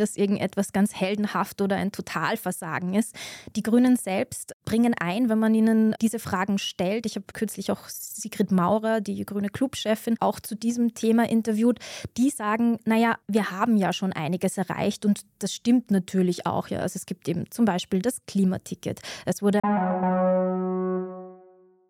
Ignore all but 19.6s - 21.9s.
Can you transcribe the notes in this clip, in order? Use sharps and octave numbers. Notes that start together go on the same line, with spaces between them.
G#3
F#3
F#3